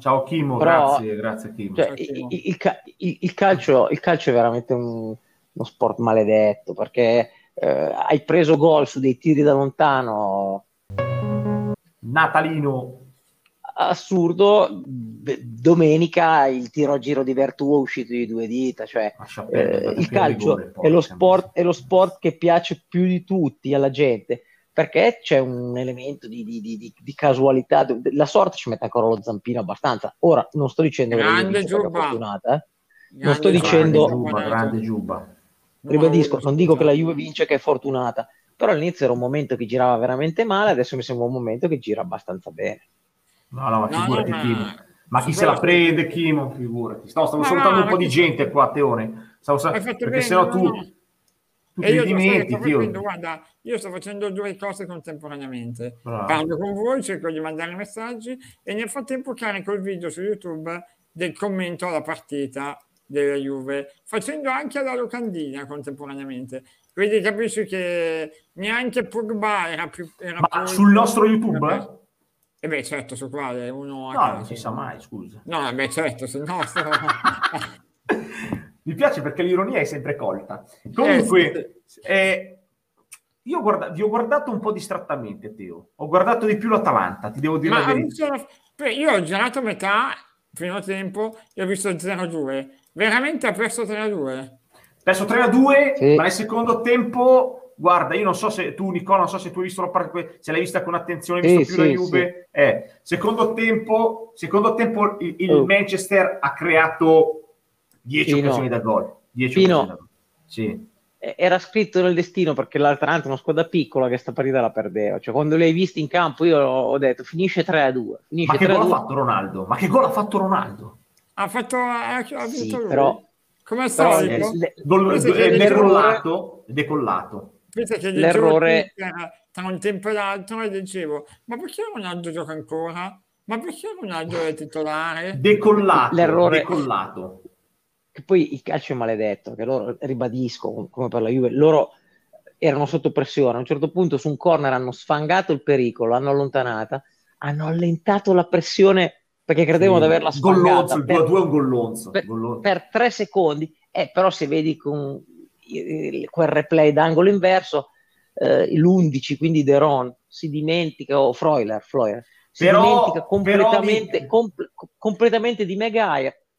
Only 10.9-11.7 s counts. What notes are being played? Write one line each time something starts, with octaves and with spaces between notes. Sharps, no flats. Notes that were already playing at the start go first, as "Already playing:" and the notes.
Already playing: G2
B2 C#5
G#3
G#3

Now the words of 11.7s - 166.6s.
Natalino assurdo domenica il tiro a giro di Vertuo è uscito di due dita cioè eh, il calcio rigore, è, lo sport, è lo sport che piace più di tutti alla gente perché c'è un elemento di, di, di, di, casualità la sorte ci mette ancora lo zampino abbastanza ora non sto dicendo grande che è fortunata eh? non sto dicendo Giuba, grande Giuba ribadisco non dico che la Juve vince che è fortunata però all'inizio era un momento che girava veramente male adesso mi sembra un momento che gira abbastanza bene No, no, ma figurati no, no, Kim. Ma, ma chi se la prende, Kim? Figurati. Stavo, stavo salutando un po' di gente qua, Teone. Stavo sal- perché bene, sennò tu, tu ti dimentichi. Io... Guarda, io sto facendo due cose contemporaneamente. Bravo. Parlo con voi, cerco di mandare messaggi e nel frattempo carico il video su YouTube del commento alla partita della Juve, facendo anche la locandina contemporaneamente. Quindi capisci che neanche Pogba era più... Era Ma più sul nostro YouTube? E beh, certo, su quale uno... No, non si sa mai, scusa. No, beh, certo, se no... Mi piace perché l'ironia è sempre colta. Comunque, eh, io guarda, vi ho guardato un po' distrattamente, Teo. Ho guardato di più l'Atalanta, ti devo dire Ma la verità. Io ho girato metà, primo tempo, e ho visto 0-2. Veramente ha perso 3-2? Perso 3-2, sì. ma nel secondo tempo, guarda, io non so se tu, Nicola, non so se tu hai visto la parte, se l'hai vista con attenzione, hai visto sì, più sì, la Juve. Eh, secondo tempo, secondo tempo il, il oh. Manchester ha creato 10 occasioni da gol. 10 occasioni da gol. Sì era scritto nel destino perché l'Atalanta è una squadra piccola che sta partita la perdeva. Cioè, quando li hai visti in campo, io ho detto finisce 3 a 2. Finisce Ma che gol ha fatto Ronaldo? Ma che gol ha fatto Ronaldo? Ha fatto ha, ha sì, però, come sta è, è decollato, decollato. Che l'errore tra un tempo e l'altro e dicevo ma perché Ronaldo gioca ancora? Ma perché Ronaldo è titolare? Decollato, l'errore, decollato che poi il calcio è maledetto, che loro, ribadisco, come per la Juve, loro erano sotto pressione, a un certo punto su un corner hanno sfangato il pericolo, l'hanno allontanata, hanno allentato la pressione perché credevano sì, di averla sfangata. Gollonzo, il 2-2 è un gollonzo. Per, per, tre secondi, eh, però se vedi con quel replay d'angolo inverso, eh, l'11, quindi De Ron, si dimentica, o oh, Freuler, Freuler si però, dimentica completamente, però... com- completamente di Megaia